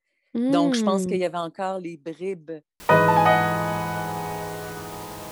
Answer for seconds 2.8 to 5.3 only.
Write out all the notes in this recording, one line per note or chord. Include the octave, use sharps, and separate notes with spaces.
G#2 E3 G#3 B4 D#5
A5
G#5
D#5 F#5